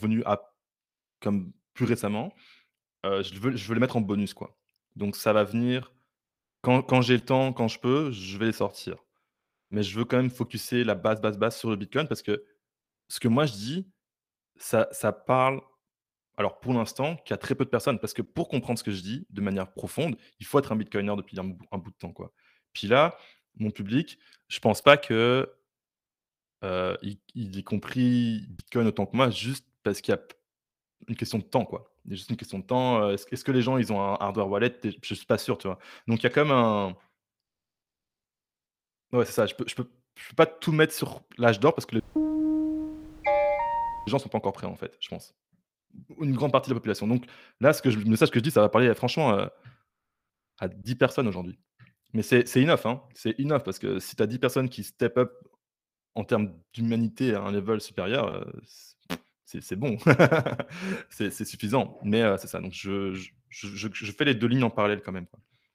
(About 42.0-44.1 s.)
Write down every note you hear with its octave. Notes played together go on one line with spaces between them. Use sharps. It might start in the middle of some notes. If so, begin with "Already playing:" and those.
D#4
D5 G#5 C7 D7
A#5